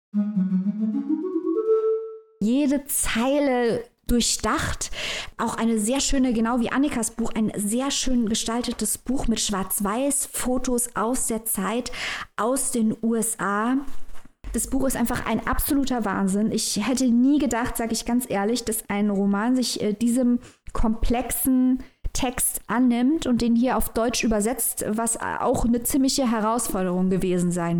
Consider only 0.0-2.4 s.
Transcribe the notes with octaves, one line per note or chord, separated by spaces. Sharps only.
G#3
F#3
F#3
G#3
A3
C#4
D#4
F#4
E4
F#4
A4
A4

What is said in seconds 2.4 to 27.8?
Jede Zeile durchdacht. Auch eine sehr schöne, genau wie Annikas Buch, ein sehr schön gestaltetes Buch mit Schwarz-Weiß-Fotos aus der Zeit, aus den USA. Das Buch ist einfach ein absoluter Wahnsinn. Ich hätte nie gedacht, sage ich ganz ehrlich, dass ein Roman sich äh, diesem komplexen Text annimmt und den hier auf Deutsch übersetzt, was auch eine ziemliche Herausforderung gewesen sein